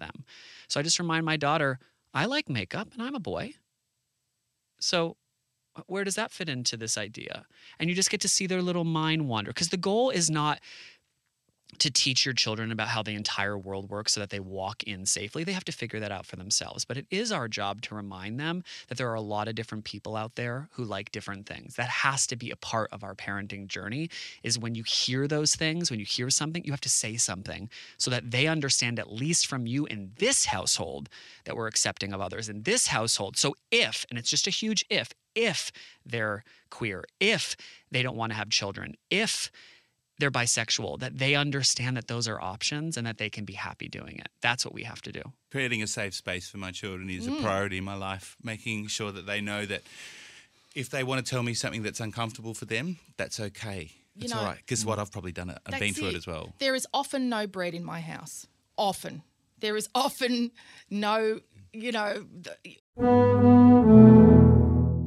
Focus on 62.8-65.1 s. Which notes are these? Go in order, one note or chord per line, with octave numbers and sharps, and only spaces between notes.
G#2 B3
B3
E2 A3
B2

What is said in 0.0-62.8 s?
them. So I just remind my daughter, I like makeup and I'm a boy. So where does that fit into this idea? And you just get to see their little mind wander because the goal is not to teach your children about how the entire world works so that they walk in safely. They have to figure that out for themselves. But it is our job to remind them that there are a lot of different people out there who like different things. That has to be a part of our parenting journey is when you hear those things, when you hear something, you have to say something so that they understand at least from you in this household that we're accepting of others in this household. So if, and it's just a huge if, if they're queer, if they don't want to have children, if they're bisexual, that they understand that those are options and that they can be happy doing it. That's what we have to do. Creating a safe space for my children is mm. a priority in my life, making sure that they know that if they want to tell me something that's uncomfortable for them, that's okay. It's all right. Because what I've probably done it. I've been through it. it as well. There is often no bread in my house. Often. There is often no, you know,